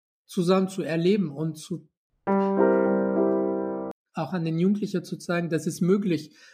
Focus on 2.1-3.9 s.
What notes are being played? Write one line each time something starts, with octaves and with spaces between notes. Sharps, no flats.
G3
C4 E4 G4 A#4
G3
C4 E4 G4 A#4